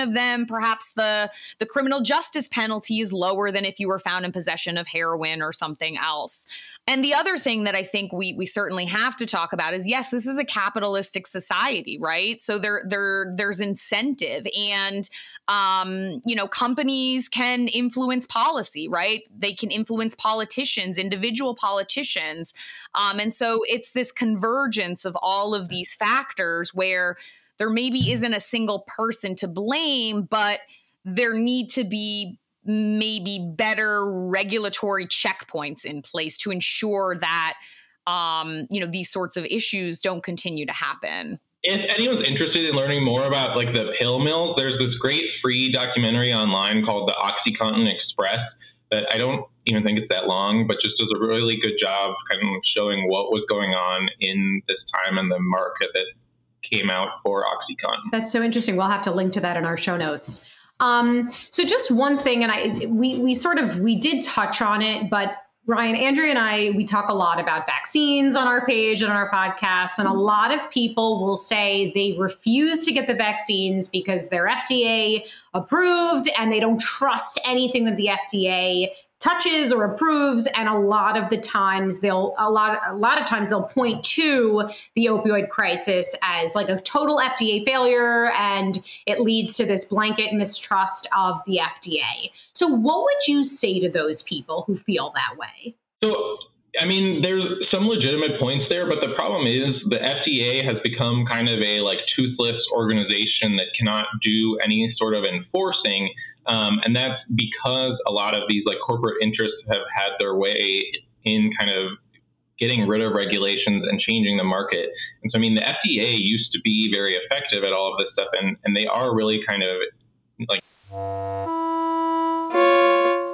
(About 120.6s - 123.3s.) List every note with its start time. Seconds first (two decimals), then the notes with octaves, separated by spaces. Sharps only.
120.86 G2
121.46 E4
122.52 F4 C#5